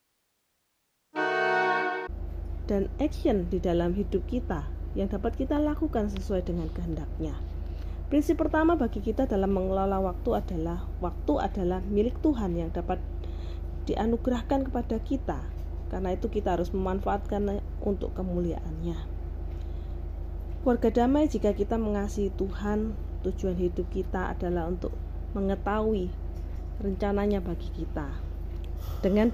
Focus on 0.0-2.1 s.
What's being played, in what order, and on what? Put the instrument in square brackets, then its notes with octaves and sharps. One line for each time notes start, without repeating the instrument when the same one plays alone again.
[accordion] D#3 A3 D#4 [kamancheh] F#4